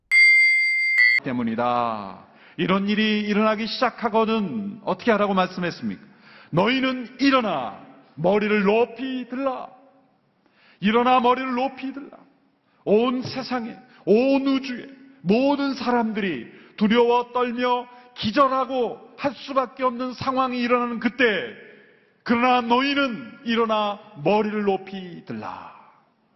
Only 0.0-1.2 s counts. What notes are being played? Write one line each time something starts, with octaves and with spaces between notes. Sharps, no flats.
C7
B6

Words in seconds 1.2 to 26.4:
때문이다. 이런 일이 일어나기 시작하거든 어떻게 하라고 말씀했습니까? 너희는 일어나 머리를 높이 들라. 일어나 머리를 높이 들라. 온 세상에, 온 우주에 모든 사람들이 두려워 떨며 기절하고 할 수밖에 없는 상황이 일어나는 그때, 그러나 너희는 일어나 머리를 높이 들라.